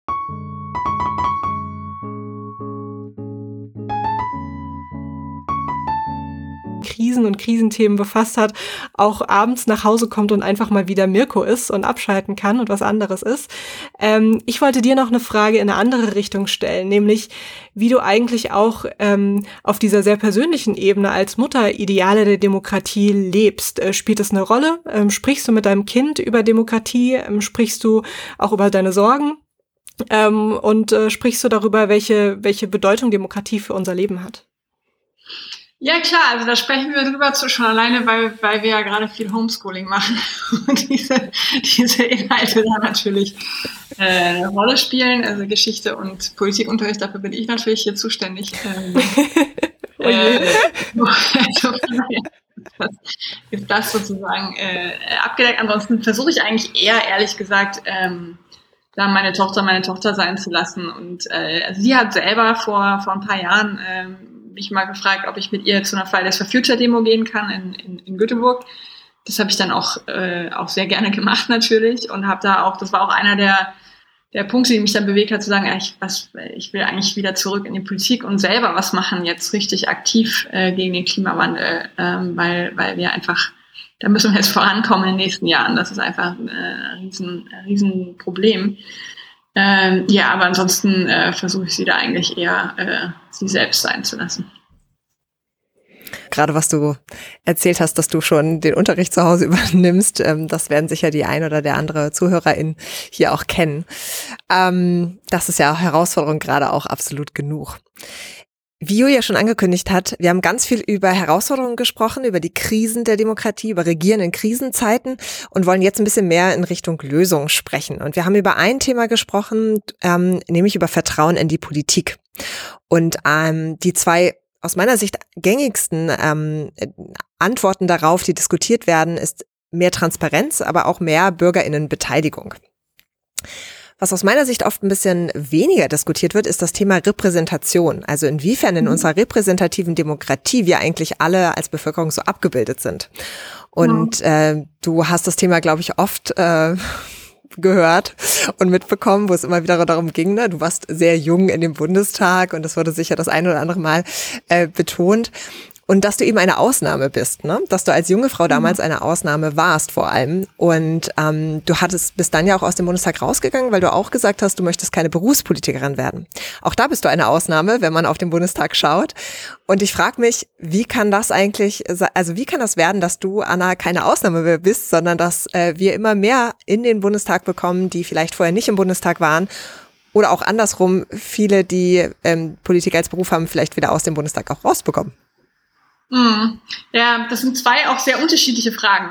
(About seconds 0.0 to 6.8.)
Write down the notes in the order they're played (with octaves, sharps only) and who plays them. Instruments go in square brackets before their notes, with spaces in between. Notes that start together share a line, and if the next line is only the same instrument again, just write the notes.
[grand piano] C#6
[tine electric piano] F#2 D3 G#3
[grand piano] B5
[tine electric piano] F#2 D3 G#3 [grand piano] C#6
[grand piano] B5
C#6
B5
C#6
[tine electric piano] F#2 D3 G#3 [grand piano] C#6
[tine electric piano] A2 G#3 C#4 G#4
A2 G#3 C#4 G#4
A2 G#3 C#4 G#4
A2 G#3 C#4 G#4
[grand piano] G#5
A5
B5
[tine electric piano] E2 D3 A3 C#4
E2 D3 A3 C#4
[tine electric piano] E2 D3 A3 C#4 [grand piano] C#6
[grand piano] B5
A5
[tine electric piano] E2 D3 A3 C#4
A2 F#3 A3 D4 F#4